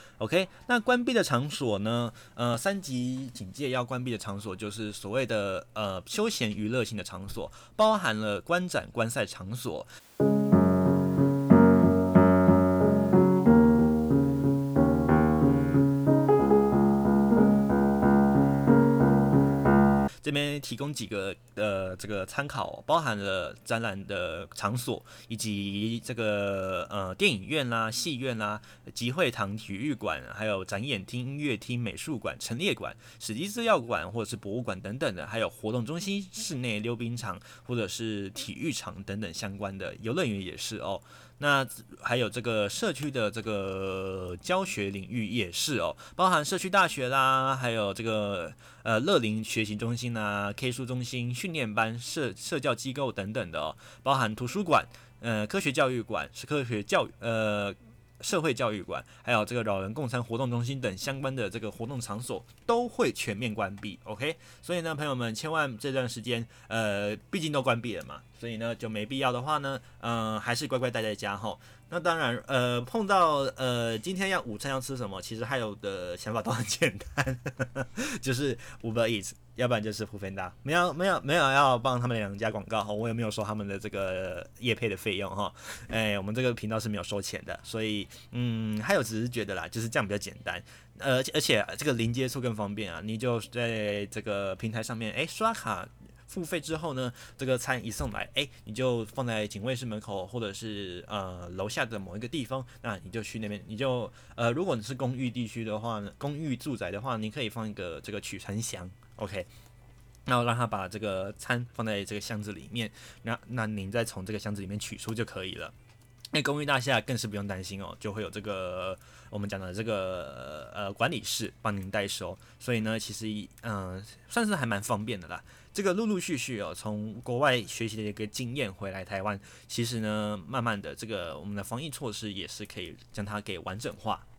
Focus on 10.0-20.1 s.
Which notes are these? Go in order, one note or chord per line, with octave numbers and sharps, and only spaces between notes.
C#3 G#3
F#2
C#3
C#3
F#2 A#3
F#2
F#2
F#2
C#3 G#3
C#3 F#3
D#2 A#3
D#2
C#3
C#3
D#2 C#4
D#2
C#3
C#3
C#3 D#4
G#4
C#2
G#4
C#2
C#2
A#3
C#3 G#3
C#2
C#2
C#3
C#3 A#3
C#2
C#3
C#2